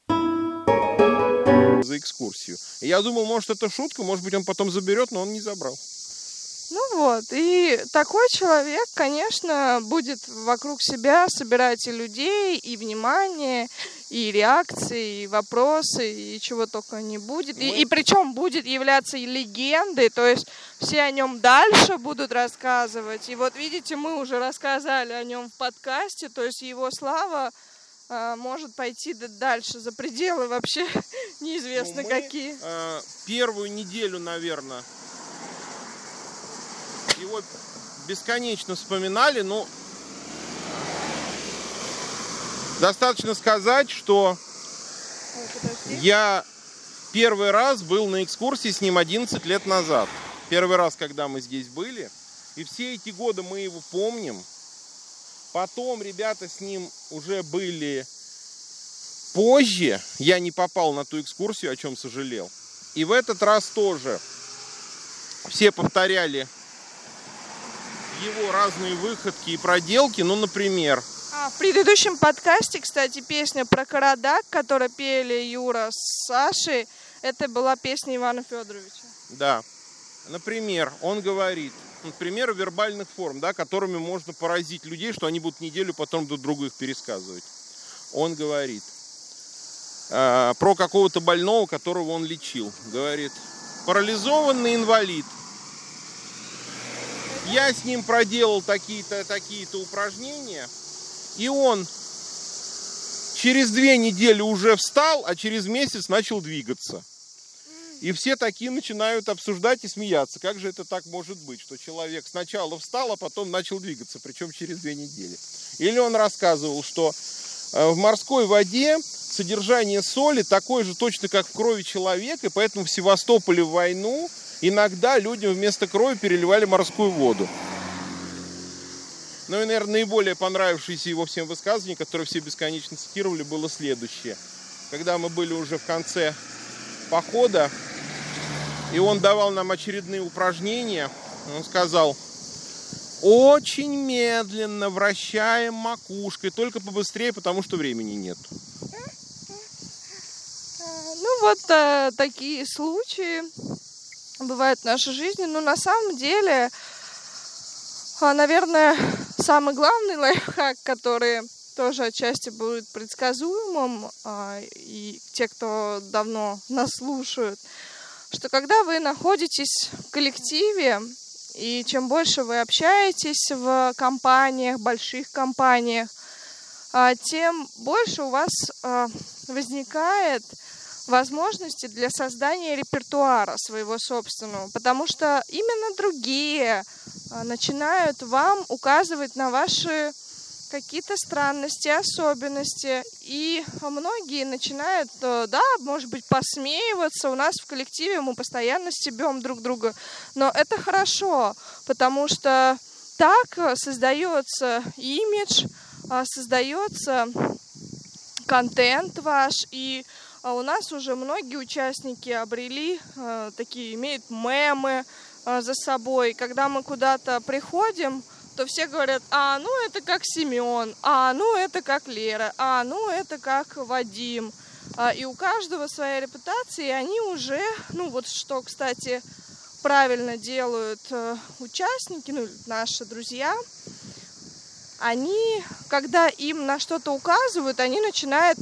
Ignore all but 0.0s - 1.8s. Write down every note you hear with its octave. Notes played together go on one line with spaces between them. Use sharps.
E4
A#4 C#5 G#5
D#5
A#3 G#4 A#4 C#5 E5
B4
G2 B2 G3 B3 C#4 C#5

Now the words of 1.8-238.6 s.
за экскурсию. И я думал, может, это шутка, может быть, он потом заберет, но он не забрал. Ну вот, и такой человек, конечно, будет вокруг себя собирать и людей, и внимание, и реакции, и вопросы, и чего только не будет. И, Мы- и причем будет являться и легендой, то есть все о нем дальше будут рассказывать. И вот видите, мы уже рассказали о нем в подкасте, то есть его слава а, может пойти дальше, за пределы вообще неизвестно Ну, мы, какие. э, первую неделю, наверное, его бесконечно вспоминали, но достаточно сказать, что Ой. Я первый раз был на экскурсии с ним 11 лет назад. Первый раз, когда мы здесь были. И все эти годы мы его помним. Потом ребята с ним уже были позже. Я не попал на ту экскурсию, о чем сожалел. И в этот раз тоже все повторяли его разные выходки и проделки. Ну, например, А, в предыдущем подкасте, кстати, песня про Карадак, которую пели Юра с Сашей, это была песня Ивана Федоровича. Да. Например, он говорит, например, вербальных форм, да, которыми можно поразить людей, что они будут неделю потом друг другу их пересказывать. Он говорит э, про какого-то больного, которого он лечил. Говорит, парализованный инвалид. Я с ним проделал такие-то такие-то упражнения, и он через две недели уже встал, а через месяц начал двигаться. И все такие начинают обсуждать и смеяться. Как же это так может быть, что человек сначала встал, а потом начал двигаться, причем через две недели. Или он рассказывал, что э, в морской воде содержание соли такое же точно, как в крови человека, и поэтому в Севастополе в войну иногда людям вместо крови переливали морскую воду. Ну и, наверное, наиболее понравившееся его всем высказывание, которое все бесконечно цитировали, было следующее. Когда мы были уже в конце похода, и он давал нам очередные упражнения, он сказал, очень медленно вращаем макушкой, только побыстрее, потому что времени нет. Ну вот э, такие случаи бывают в нашей жизни. Но на самом деле, а, наверное, самый главный лайфхак, который тоже отчасти будет предсказуемым, а, и те, кто давно нас слушают, что когда вы находитесь в коллективе, и чем больше вы общаетесь в компаниях, больших компаниях, а, тем больше у вас а, возникает возможности для создания репертуара своего собственного, потому что именно другие а, начинают вам указывать на ваши какие-то странности, особенности, и многие начинают, э, да, может быть, посмеиваться. У нас в коллективе мы постоянно стебем друг друга, но это хорошо, потому что так э, создается имидж, а, создается контент ваш, и а, у нас уже многие участники обрели э, такие, имеют мемы э, за собой. Когда мы куда-то приходим, то все говорят, а, ну это как Семен, а, ну это как Лера, а, ну это как Вадим. А, и у каждого своя репутация, и они уже, ну вот что, кстати, правильно делают э, участники, ну наши друзья, они, когда им на что-то указывают, они начинают